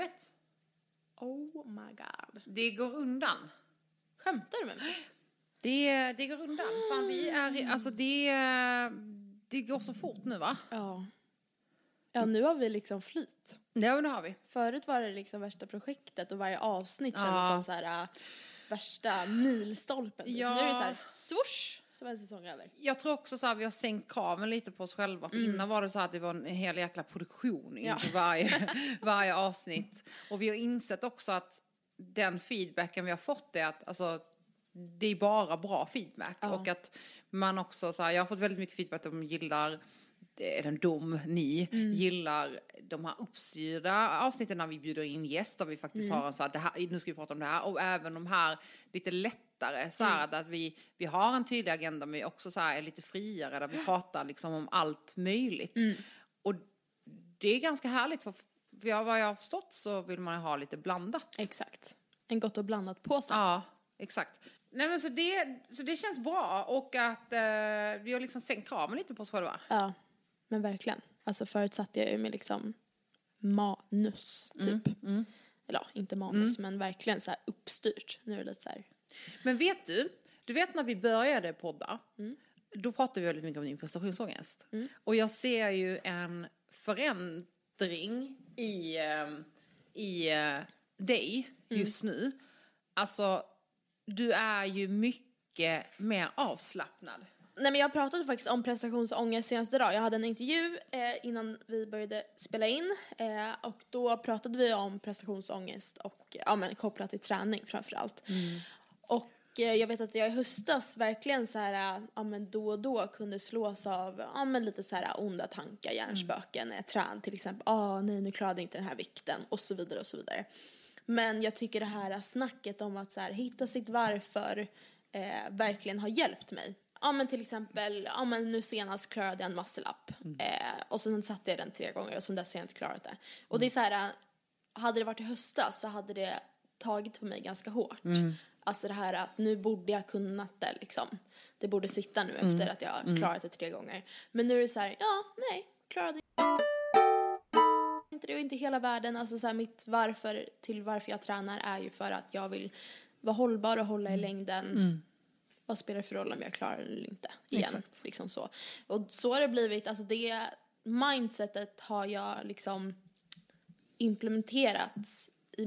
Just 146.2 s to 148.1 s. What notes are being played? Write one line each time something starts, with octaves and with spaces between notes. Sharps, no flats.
D4 F4 E5 B5
D5
F#4 A4 D#5 G5
D#4 A4 B5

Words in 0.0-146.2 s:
vet. Oh my god. Det går undan. Skämtar du med mig? Det, det går undan. Fan, vi är, alltså det, det går så fort nu va? Ja. Ja, nu har vi liksom flyt. Ja, men det har vi. Förut var det liksom värsta projektet och varje avsnitt kändes Ja. som så här äh, värsta milstolpen. Typ. Ja. Nu är det så här swoosh så var säsong över. Jag tror också så här, vi har sänkt kraven lite på oss själva. För innan var det så här att det var en hel jäkla produktion Ja. inför varje, varje avsnitt. Och vi har insett också att den feedbacken vi har fått är att alltså, det är bara bra feedback. Och att man också så här, jag har fått väldigt mycket feedback att de gillar eller de, ni, gillar de här uppstyrda avsnitten när vi bjuder in gäster. Vi faktiskt har en så här, det här, nu ska vi prata om det här. Och även de här lite lättare, så här, att vi, vi har en tydlig agenda men vi också så här, är lite friare där vi pratar liksom om allt möjligt. Och det är ganska härligt för, för vad jag har förstått så vill man ha lite blandat. Exakt. En gott och blandat påse. Ja, exakt. Nej men så det, så det känns bra och att eh, vi har liksom sänkt kraven lite på oss själva. Ja, men verkligen. Alltså förut satt jag ju med liksom manus typ. Eller ja, inte manus men verkligen så här uppstyrt. Nu är det lite så här. Men vet du, du vet när vi började podda, då pratade vi väldigt mycket om din prestationsångest. Och jag ser ju en förändring i, eh, i eh, dig just nu. Alltså, du är ju mycket mer avslappnad. Nej men jag pratade faktiskt om prestationsångest senaste dag. Jag hade en intervju eh, innan vi började spela in eh, och då pratade vi om prestationsångest och ja men kopplat till träning framförallt. Och eh, jag vet att jag i höstas verkligen så här, eh, ja men då och då kunde slås av, ja men lite så här onda tankar, hjärnspöken när jag tränade till exempel, ah nej nu klarade jag inte den här vikten och så vidare och så vidare. Men jag tycker det här snacket om att så här, hitta sitt varför eh, verkligen har hjälpt mig. Ja men till exempel, ja men nu senast klarade jag en muscle-up. Eh, och sen satte jag den tre gånger och sen dess har jag inte klarat det. Och det är så här, hade det varit i höstas så hade det tagit på mig ganska hårt. Alltså det här att nu borde jag kunnat det liksom. Det borde sitta nu efter att jag klarat det tre gånger. Men nu är det så här, ja nej, klarade